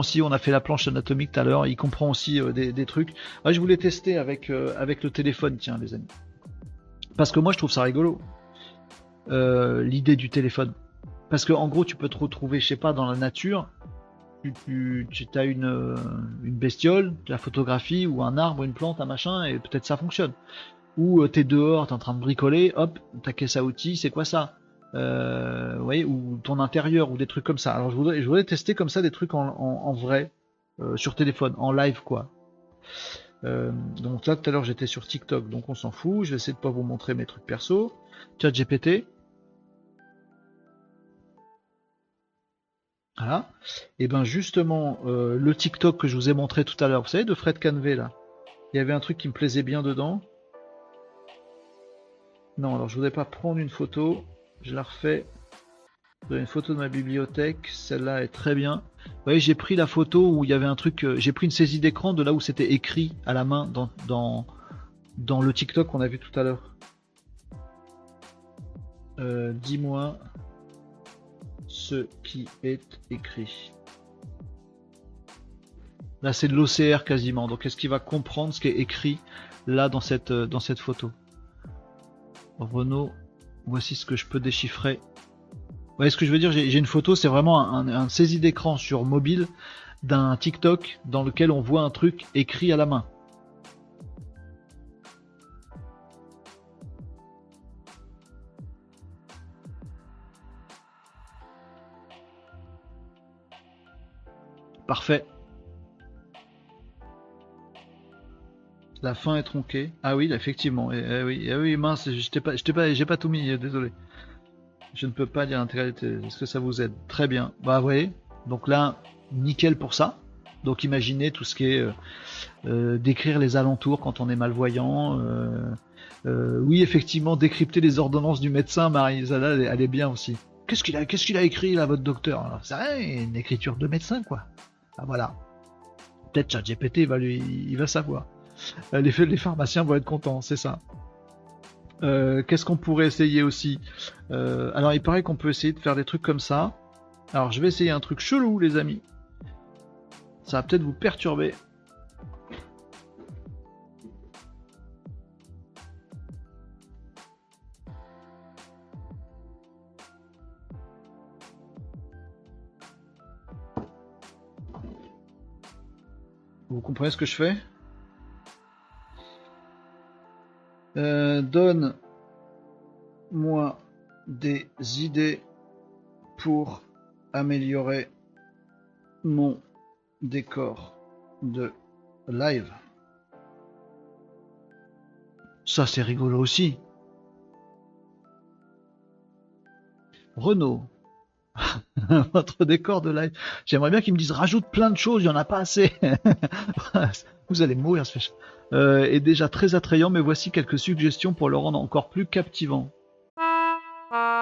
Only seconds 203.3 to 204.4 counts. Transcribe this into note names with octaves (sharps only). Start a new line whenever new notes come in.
E4
A#3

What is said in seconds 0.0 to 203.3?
aussi, on a fait la planche anatomique tout à l'heure, il comprend aussi euh, des, trucs. je voulais tester euh, avec le téléphone, tiens les amis. Parce que moi je trouve ça rigolo. L'idée du téléphone. Parce que en gros tu peux te retrouver, je sais pas, dans la nature, tu, as une, euh, une bestiole, la photographie, ou un arbre, une plante, un machin, et peut-être ça fonctionne. Ou euh, t'es dehors, t'es en train de bricoler, hop, ta caisse à outils, c'est quoi ça? Euh, ouais, ou ton intérieur, ou des trucs comme ça. Alors je voudrais, je voudrais tester comme ça des trucs en, en, vrai, euh, sur téléphone, en live quoi. donc là tout à l'heure j'étais sur TikTok, donc on s'en fout. Je vais essayer de pas vous montrer mes trucs perso. Chat GPT. Voilà. Et ben justement, euh, le TikTok que je vous ai montré tout à l'heure, vous savez, de Fred Canvé là, il y avait un truc qui me plaisait bien dedans. Non, alors je voudrais pas prendre une photo, je la refais. Une photo de ma bibliothèque, celle-là est très bien. Vous voyez, j'ai pris la photo où il y avait un truc, euh, j'ai pris une saisie d'écran de là où c'était écrit à la main dans, dans, dans le TikTok qu'on a vu tout à l'heure. Euh, dis-moi ce qui est écrit. Là, c'est de l'OCR quasiment. Donc, est-ce qu'il va comprendre ce qui est écrit là dans cette, euh, photo? Renault, voici ce que je peux déchiffrer. Vous voyez ce que je veux dire J'ai une photo, c'est vraiment un, un saisie d'écran sur mobile d'un TikTok dans lequel on voit un truc écrit à la main. Parfait. La fin est tronquée. Ah oui, effectivement. Eh, eh oui, eh oui, mince, j'étais pas, pas, j'ai pas tout mis, euh, désolé. Je ne peux pas dire l'intégralité. Est-ce que ça vous aide? Très bien. Bah, vous voyez. Donc là, nickel pour ça. Donc imaginez tout ce qui est euh, décrire les alentours quand on est malvoyant. oui, effectivement, décrypter les ordonnances du médecin, Marie Zala, elle, est bien aussi. Qu'est-ce qu'il a, écrit là, votre docteur? C'est rien, une écriture de médecin, quoi. Ah voilà. Peut-être ChatGPT va lui, il va savoir. Les, les pharmaciens vont être contents, c'est ça. Euh, qu'est-ce qu'on pourrait essayer aussi? Euh, Alors il paraît qu'on peut essayer de faire des trucs comme ça. Alors je vais essayer un truc chelou les amis. Ça va peut-être vous perturber. Vous comprenez ce que je fais Euh, donne-moi des idées pour améliorer mon décor de live. Ça c'est rigolo aussi. Renault. Votre décor de live. J'aimerais bien qu'ils me disent rajoute plein de choses, il n'y en a pas assez. Vous allez mourir ce euh, est déjà très attrayant, mais voici quelques suggestions pour le rendre encore plus captivant.